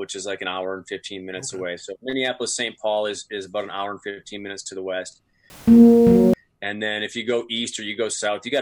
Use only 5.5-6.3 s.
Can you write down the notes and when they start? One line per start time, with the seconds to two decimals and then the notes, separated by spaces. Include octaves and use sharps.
5.68 A#3
6.07 F#3